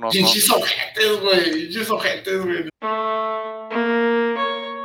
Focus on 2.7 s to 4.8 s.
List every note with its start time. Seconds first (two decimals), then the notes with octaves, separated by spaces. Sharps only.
2.81 A3
3.70 A#3
4.38 C#5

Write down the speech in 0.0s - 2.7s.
no ojetes, güey. güey.